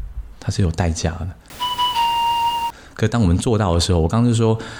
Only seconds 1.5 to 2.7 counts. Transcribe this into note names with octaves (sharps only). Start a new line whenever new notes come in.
B5
B5
A#5